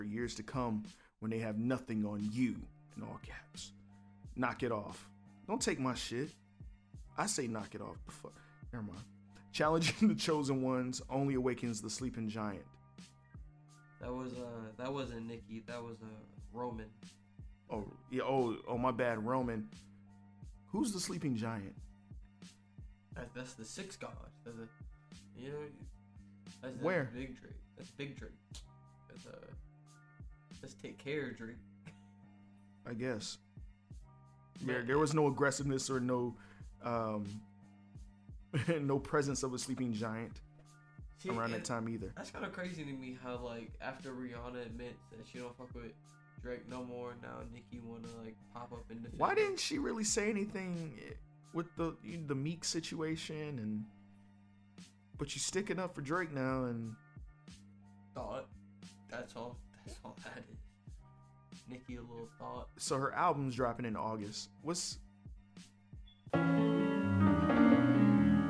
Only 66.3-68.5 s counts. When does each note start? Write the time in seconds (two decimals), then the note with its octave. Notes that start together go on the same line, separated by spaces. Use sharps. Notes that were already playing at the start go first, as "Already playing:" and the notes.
66.34 E3 C#4
66.58 A3
66.79 G3
67.03 G2
67.20 D#4
67.26 E2 D4
67.42 D#4
67.49 A#3 C#4
67.56 D4
67.72 B2 C#4
67.95 G#3
68.17 E2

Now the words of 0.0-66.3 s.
years to come when they have nothing on you, in all caps. Knock it off. Don't take my shit. I say knock it off. The fuck? Never mind. Challenging the chosen ones only awakens the sleeping giant. that was uh that wasn't Nicki. That was uh Roman. Oh, yeah, oh, oh, my bad, Roman. Who's the sleeping giant? That, that's the six god. That's a, you know, that's, that's Where? Big Drake. That's Big Drake. That's uh, let's take care of Drake. I guess. There, there was no aggressiveness or no, um, no presence of a sleeping giant See, around that time either. That's kind of crazy to me. How like after Rihanna admits that she don't fuck with Drake no more, now Nicki wanna like pop up and defend. Why didn't she really say anything with the the Meek situation and? But you sticking up for Drake now, and thought? That's all. That's all that is. Nicki a little thought. so her album's dropping in August. What's